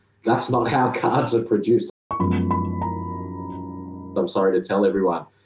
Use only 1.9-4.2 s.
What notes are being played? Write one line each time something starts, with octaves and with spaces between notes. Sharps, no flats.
C#6
F#2 F3 G#3 B3 B5
B5
A#5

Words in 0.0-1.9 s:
that's not how cards are produced.